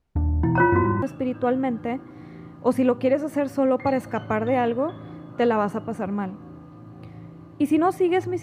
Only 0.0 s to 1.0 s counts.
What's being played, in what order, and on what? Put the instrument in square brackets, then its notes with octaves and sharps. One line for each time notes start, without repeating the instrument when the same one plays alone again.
[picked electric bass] D#1 D#2 D4
[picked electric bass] B2 E3 [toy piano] E4
[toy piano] F4 C#5 A#5
[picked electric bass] F#2 B3 [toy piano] E4 F#4
[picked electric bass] G#2 G3